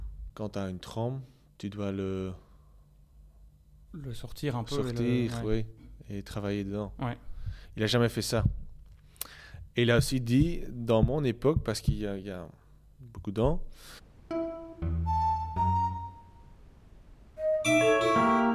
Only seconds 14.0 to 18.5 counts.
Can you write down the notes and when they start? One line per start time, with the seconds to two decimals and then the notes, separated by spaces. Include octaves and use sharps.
14.31 E4
14.82 E2
15.06 A5
15.56 F#2 A#5
17.38 D#5
17.65 D#4 E5 D6
17.81 A4 C#5
18.01 E4 C#6
18.16 A#3 G4 A#4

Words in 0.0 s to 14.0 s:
quand tu as une trompe, tu dois le Le sortir un peu. le- sortir, ouais. oui, et travailler dedans. Ouais. Il a jamais fait ça. Et il a aussi dit, dans mon époque, parce qu'il y, a- il y a beaucoup d'ans,